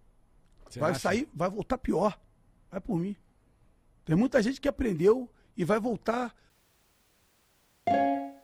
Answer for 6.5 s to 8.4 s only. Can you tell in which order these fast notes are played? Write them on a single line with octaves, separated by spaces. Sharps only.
F5 C#4 C#5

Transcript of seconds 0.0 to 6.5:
Você vai acha? sair, vai voltar pior. Vai por mim. Tem muita gente que aprendeu e vai voltar